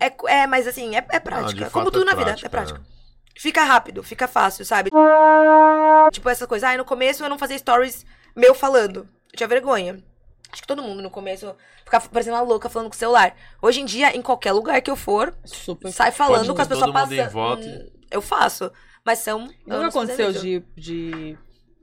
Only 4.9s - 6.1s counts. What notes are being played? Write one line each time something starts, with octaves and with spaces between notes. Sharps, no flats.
D#4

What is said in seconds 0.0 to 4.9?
É, é mas assim, é, é Não, prática. de Como fato tudo é na vida, é prática, prática. Fica rápido, fica fácil, sabe?